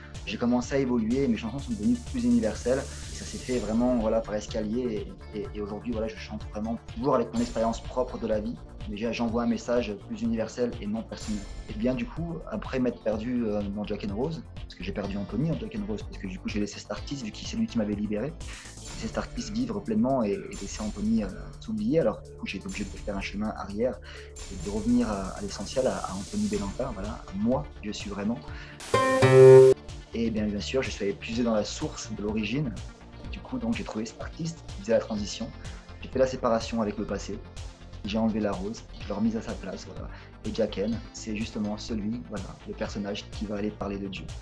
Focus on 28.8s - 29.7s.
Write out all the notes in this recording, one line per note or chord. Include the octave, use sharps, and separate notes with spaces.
C4
C3